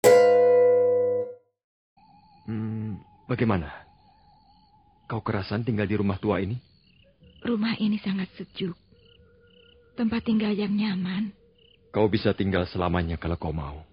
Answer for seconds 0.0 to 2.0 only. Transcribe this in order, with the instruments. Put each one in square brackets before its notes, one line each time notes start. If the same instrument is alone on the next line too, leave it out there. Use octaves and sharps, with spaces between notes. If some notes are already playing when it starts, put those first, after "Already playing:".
[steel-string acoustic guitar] G#2 B4 F5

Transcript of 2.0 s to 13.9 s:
Hmm, bagaimana? Kau kerasan tinggal di rumah tua ini? Rumah ini sangat sejuk. Tempat tinggal yang nyaman. Kau bisa tinggal selamanya kalau kau mau.